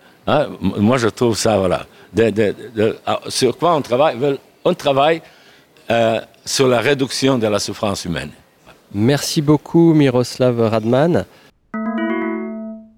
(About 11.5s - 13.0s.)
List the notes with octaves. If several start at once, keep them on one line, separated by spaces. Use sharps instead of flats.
A3
A#3
E4
F#4
A3